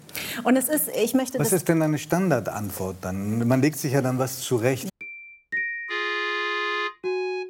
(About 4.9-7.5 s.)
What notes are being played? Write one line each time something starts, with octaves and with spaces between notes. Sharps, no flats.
D7
A#6 D7
F4 G#4
F#4 G#5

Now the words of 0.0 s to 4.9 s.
Und es ist, ich möchte Was ist denn deine Standardantwort dann? Man legt sich ja dann was zurecht, ja.